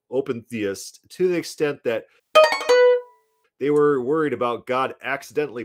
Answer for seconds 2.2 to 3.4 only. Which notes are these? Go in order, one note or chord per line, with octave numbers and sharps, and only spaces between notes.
D#5
A#5
C#6
D#5
B4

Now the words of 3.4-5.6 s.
they were worried about God accidentally